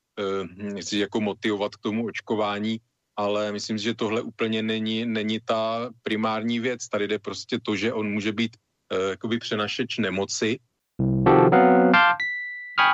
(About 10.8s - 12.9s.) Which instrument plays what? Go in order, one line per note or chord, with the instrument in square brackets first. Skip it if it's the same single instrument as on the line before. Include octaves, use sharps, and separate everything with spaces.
[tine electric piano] C2
C3 D#3 F3 F#4 G4 A4
F#3 B3 C4 F5 F#5
F5 A5 C6 D6 F6 G6
B6
G5 G#5 B5 C#6 D#6 F6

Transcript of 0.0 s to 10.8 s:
eh, jako motivovat k tomu očkování, ale myslím si, že tohle úplně není, není ta primární věc. Tady jde prostě to, že on může být eh, jakoby přenašeč nemoci